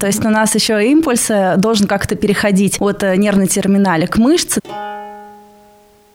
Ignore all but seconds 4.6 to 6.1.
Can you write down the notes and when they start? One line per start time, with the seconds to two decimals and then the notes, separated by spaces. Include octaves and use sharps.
4.65 G#3 A4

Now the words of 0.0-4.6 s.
То есть у нас еще импульс должен как-то переходить от э, нервной терминали к мышце,